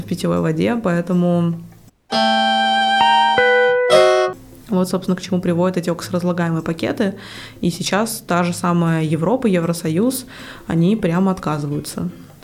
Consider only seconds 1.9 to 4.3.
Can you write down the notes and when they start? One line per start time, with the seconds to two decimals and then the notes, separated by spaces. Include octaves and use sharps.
2.12 A3 G5
3.01 A#5
3.38 B4
3.90 F#4 C5 D#5 E5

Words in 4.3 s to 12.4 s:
вот, собственно, к чему приводят эти оксоразлагаемые пакеты. И сейчас та же самая Европа, Евросоюз, они прямо отказываются.